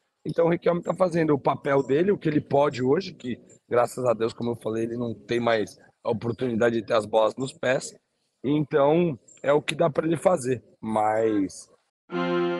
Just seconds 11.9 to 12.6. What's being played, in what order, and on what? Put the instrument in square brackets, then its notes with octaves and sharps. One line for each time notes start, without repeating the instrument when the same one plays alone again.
[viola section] F3 C4 F4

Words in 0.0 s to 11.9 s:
Então o Riquelme está fazendo o papel dele, o que ele pode hoje, que graças a Deus, como eu falei, ele não tem mais a oportunidade de ter as bolas nos pés. Então é o que dá para ele fazer. Mas